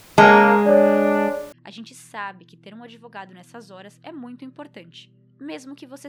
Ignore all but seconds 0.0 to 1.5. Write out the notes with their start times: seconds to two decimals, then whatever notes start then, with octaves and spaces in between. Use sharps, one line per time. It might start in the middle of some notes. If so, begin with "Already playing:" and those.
0.18 C#3 G#3 A#3 A5
0.66 D4 C#5 D5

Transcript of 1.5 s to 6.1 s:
A gente sabe que ter um advogado nessas horas é muito importante, mesmo que você